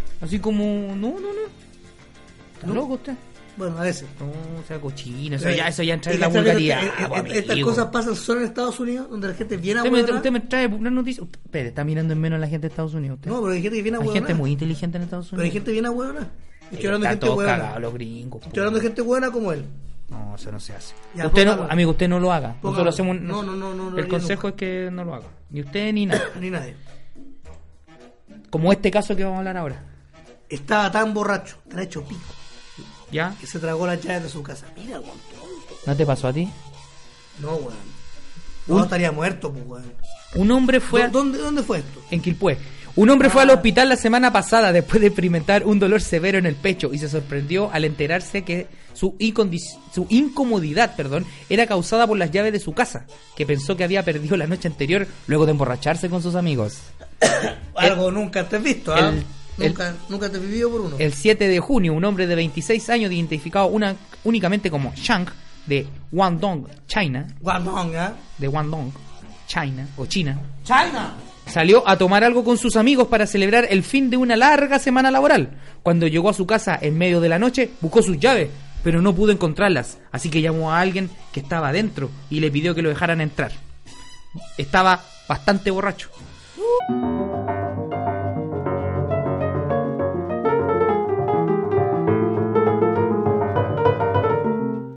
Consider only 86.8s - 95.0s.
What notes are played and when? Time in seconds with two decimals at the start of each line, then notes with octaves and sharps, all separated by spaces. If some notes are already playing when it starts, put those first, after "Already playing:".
Already playing: F#5
86.89 B2
87.03 E2
87.18 G3
87.33 G#1
87.48 G2
87.62 G#1
87.77 D#3
87.91 G#1 F5
88.06 G2
88.22 G#1
88.36 D#3
88.52 F#1
88.66 F#2
88.80 F#1
88.96 D3
89.11 F#1 E5
89.26 F#2
89.40 F#1 D#5
89.55 D3
89.69 A#3 C#5
89.85 C#3
89.99 F#2 C#5
90.14 F3
90.30 A#3 D#5
90.44 C#3 A4
90.49 A#4
90.59 F#2 A#4
90.69 A4
90.73 F3
90.80 A4
90.88 G#3 G#4
91.04 G#2 G4
91.19 A#1
91.28 G#4
91.33 E3
91.48 G#3 G4
91.63 G#2
91.71 G4
91.77 A#1
91.92 E3
92.07 A2
92.22 F3
92.37 A2
92.52 G#3 A4
92.67 A2 G#4
92.81 F3 A4
92.96 A2 A#4
93.10 G#3
93.26 A1 G#4
93.41 G2
93.55 A1 B4
93.70 D3
93.77 A#4
93.85 A1 B4
94.00 G2 A#4
94.14 A1 B4
94.23 A4
94.29 D3 A#4
94.44 A3 A#4
94.59 C3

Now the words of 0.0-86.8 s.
así como, no, no, no. ¿Está No. loco usted? Bueno, a veces. No, o sea, cochino, eso Eh, ya, eso ya entra en la que vulgaridad. Estas cosas pasan solo en Estados Unidos, donde la gente viene a Usted me, usted me trae una noticia. Espere, está mirando en menos a la gente de Estados Unidos. Usted. No, pero hay gente que viene a hay gente muy inteligente en Estados Pero Unidos. hay gente bien a huevonar. Estoy hablando de gente buena. los gringos. Estoy hablando de gente buena como él. No, eso no se hace. Ya, usted no, amigo, usted no lo haga. Póngalo. Nosotros hacemos No, no, no, no El consejo nunca. es que no lo haga. Ni usted ni nada. Ni nadie. Como este caso que vamos a hablar ahora. Estaba tan borracho, tan hecho pico, ¿Ya? que se tragó las llaves de su casa. Mira, weón. ¿No te pasó a ti? No, weón. No, estaría muerto, pues, weón. Un hombre fue... ¿Dónde, ¿Dónde fue esto? en Quilpué. Un hombre fue al Ah. hospital la semana pasada después de experimentar un dolor severo en el pecho y se sorprendió al enterarse que su, su incomodidad perdón, era causada por las llaves de su casa, que pensó que había perdido la noche anterior luego de emborracharse con sus amigos. Algo nunca te has visto, ¿ah? el- Nunca, nunca te he vivido por uno. El 7 de junio, un hombre de 26 años identificado una, únicamente como Shang de Guangdong, China, Guangdong, ¿ah? de Guangdong, China o China, China. Salió a tomar algo con sus amigos para celebrar el fin de una larga semana laboral. Cuando llegó a su casa en medio de la noche, buscó sus llaves, pero no pudo encontrarlas, así que llamó a alguien que estaba adentro y le pidió que lo dejaran entrar. Estaba bastante borracho.